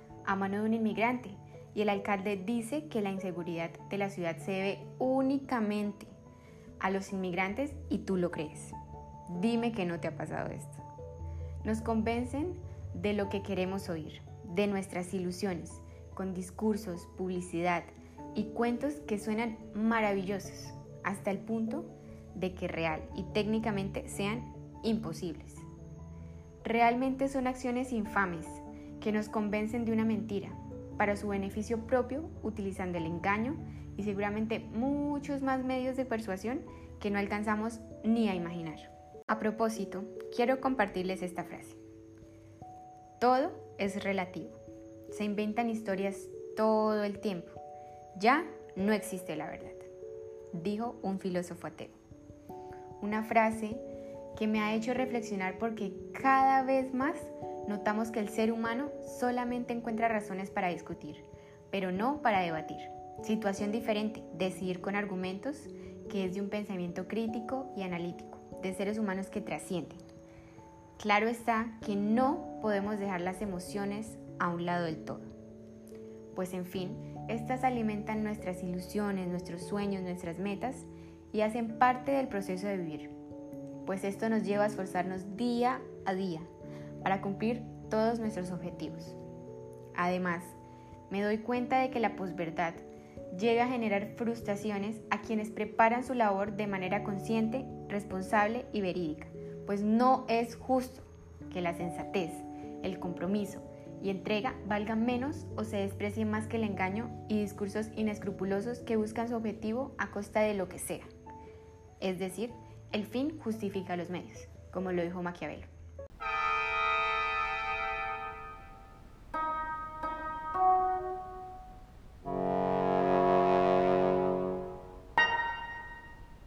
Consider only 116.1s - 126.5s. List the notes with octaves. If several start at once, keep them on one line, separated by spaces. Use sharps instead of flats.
A4 A#4 E5 G5 D#6
D#4
D#4
F#4
F#2 C#3
A#5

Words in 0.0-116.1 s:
a mano de un inmigrante y el alcalde dice que la inseguridad de la ciudad se debe únicamente a los inmigrantes y tú lo crees. Dime que no te ha pasado esto. Nos convencen de lo que queremos oír, de nuestras ilusiones, con discursos, publicidad y cuentos que suenan maravillosos, hasta el punto de que real y técnicamente sean imposibles. Realmente son acciones infames que nos convencen de una mentira para su beneficio propio utilizando el engaño y seguramente muchos más medios de persuasión que no alcanzamos ni a imaginar. A propósito, quiero compartirles esta frase. Todo es relativo. Se inventan historias todo el tiempo. Ya no existe la verdad, dijo un filósofo ateo. Una frase que me ha hecho reflexionar porque cada vez más notamos que el ser humano solamente encuentra razones para discutir, pero no para debatir. Situación diferente, decidir con argumentos, que es de un pensamiento crítico y analítico, de seres humanos que trascienden. Claro está que no podemos dejar las emociones a un lado del todo. Pues en fin, estas alimentan nuestras ilusiones, nuestros sueños, nuestras metas y hacen parte del proceso de vivir pues esto nos lleva a esforzarnos día a día para cumplir todos nuestros objetivos. Además, me doy cuenta de que la posverdad llega a generar frustraciones a quienes preparan su labor de manera consciente, responsable y verídica, pues no es justo que la sensatez, el compromiso y entrega valgan menos o se desprecie más que el engaño y discursos inescrupulosos que buscan su objetivo a costa de lo que sea. Es decir, el fin justifica los medios, como lo dijo Maquiavelo.